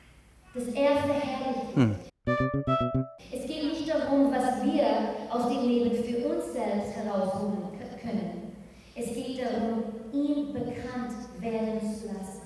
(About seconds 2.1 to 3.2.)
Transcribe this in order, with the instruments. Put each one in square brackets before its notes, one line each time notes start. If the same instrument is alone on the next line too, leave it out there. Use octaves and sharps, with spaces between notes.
[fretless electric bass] B2 [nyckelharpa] D5
[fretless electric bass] C3
C#3
[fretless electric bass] C3 [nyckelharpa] E5
[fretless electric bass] B2
C3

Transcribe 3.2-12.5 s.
Es geht nicht darum, was wir aus dem Leben für uns selbst herausholen können. Es geht darum, ihn bekannt werden zu lassen.